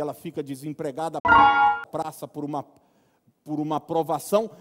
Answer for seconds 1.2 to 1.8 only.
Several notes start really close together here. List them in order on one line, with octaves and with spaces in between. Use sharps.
B5 F6 A#5 C#6 G#5